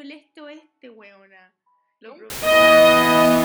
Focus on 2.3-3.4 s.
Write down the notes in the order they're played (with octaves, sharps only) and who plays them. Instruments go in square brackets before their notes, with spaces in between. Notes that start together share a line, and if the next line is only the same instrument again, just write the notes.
[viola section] E3 B3 D#5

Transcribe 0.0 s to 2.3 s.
el este oeste, weona. Lo Nunca